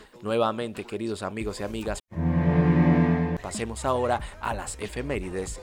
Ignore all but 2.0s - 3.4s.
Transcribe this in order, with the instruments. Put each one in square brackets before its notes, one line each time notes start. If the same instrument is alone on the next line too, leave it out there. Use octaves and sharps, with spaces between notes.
[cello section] E2 D3 F3